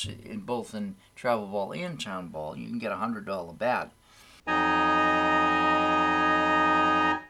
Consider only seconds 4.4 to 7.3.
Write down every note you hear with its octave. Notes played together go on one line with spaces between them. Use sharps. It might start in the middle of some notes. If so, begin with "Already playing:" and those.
F2 F#3 D#4 D#5 G#5 A#5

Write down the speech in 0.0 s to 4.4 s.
in both in travel ball and town ball. You can get a hundred dollar bat,